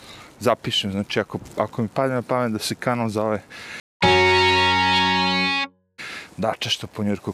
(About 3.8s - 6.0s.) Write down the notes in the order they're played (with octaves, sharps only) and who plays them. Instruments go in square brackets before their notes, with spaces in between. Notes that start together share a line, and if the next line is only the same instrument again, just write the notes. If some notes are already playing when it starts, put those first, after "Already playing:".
[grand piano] F#2 F#3 G#5 [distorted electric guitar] C#4 [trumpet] A#5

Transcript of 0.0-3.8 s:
Zapišem, znači ako, ako mi pade na pamet da se kanal zove